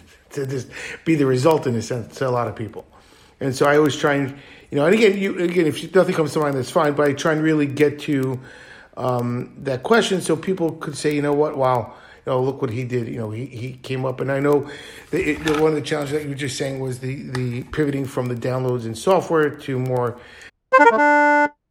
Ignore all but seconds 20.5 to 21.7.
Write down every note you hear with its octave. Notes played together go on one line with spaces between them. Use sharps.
C5
D4
A#4
A3
D4